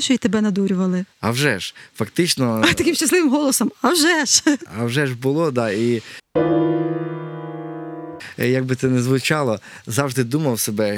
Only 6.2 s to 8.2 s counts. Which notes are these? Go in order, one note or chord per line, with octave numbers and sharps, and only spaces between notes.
D#3 E3 F4 B4 D5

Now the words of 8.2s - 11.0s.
е, як би це не звучало, завжди думав себе,